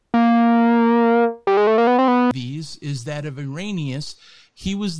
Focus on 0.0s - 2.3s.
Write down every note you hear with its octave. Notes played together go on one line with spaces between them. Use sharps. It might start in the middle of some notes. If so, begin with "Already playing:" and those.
A#3
G3
G#3
A3
A#3
B3
C4
B3